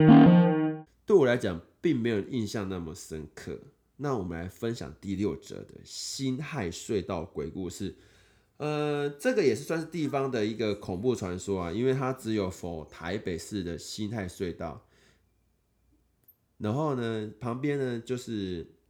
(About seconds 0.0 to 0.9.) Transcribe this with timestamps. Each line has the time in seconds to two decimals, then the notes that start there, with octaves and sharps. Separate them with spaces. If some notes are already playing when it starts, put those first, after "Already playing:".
Already playing: D#3
0.08 A#3 C#4
0.26 F3